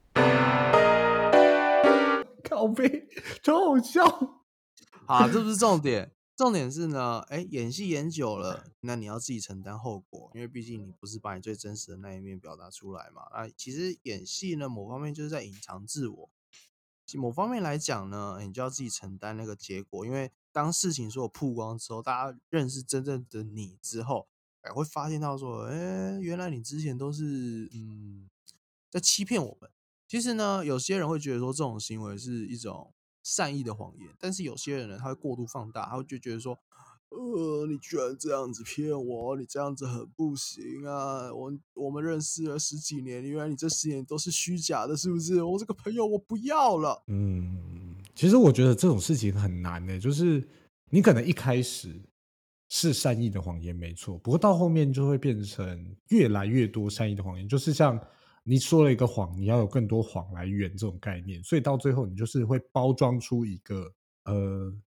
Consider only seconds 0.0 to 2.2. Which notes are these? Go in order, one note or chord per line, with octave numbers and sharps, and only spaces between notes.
G1 C3 B3 A4 D5
A#1 G#4 A#4 D#5 A#5 D#6
D4 F#4 B4 D5 E5 G5
C#4 D4 G4 A#4 B4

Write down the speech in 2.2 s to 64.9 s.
靠背，超好笑。好，这不是重点，重点是呢，哎，演戏演久了，那你要自己承担后果，因为毕竟你不是把你最真实的那一面表达出来嘛。啊，其实演戏呢，某方面就是在隐藏自我，某方面来讲呢，你就要自己承担那个结果，因为当事情所有曝光之后，大家认识真正的你之后，哎，会发现到说，哎，原来你之前都是嗯，在欺骗我们。其实呢，有些人会觉得说这种行为是一种善意的谎言，但是有些人呢，他会过度放大，他会就觉得说，呃，你居然这样子骗我，你这样子很不行啊！我我们认识了十几年，原来你这十年都是虚假的，是不是？我这个朋友我不要了。嗯，其实我觉得这种事情很难的，就是你可能一开始是善意的谎言，没错，不过到后面就会变成越来越多善意的谎言，就是像。你说了一个谎，你要有更多谎来圆这种概念，所以到最后你就是会包装出一个呃